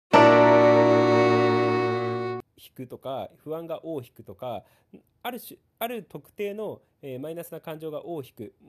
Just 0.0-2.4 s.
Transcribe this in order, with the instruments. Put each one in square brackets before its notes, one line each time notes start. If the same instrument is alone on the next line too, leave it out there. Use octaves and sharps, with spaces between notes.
[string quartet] A#2 [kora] D4 [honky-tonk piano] E4 A#4 D5 [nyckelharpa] F#4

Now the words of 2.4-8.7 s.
引くとか不安が尾を引くとかある種ある特定の、えー、マイナスな感情が尾を引く。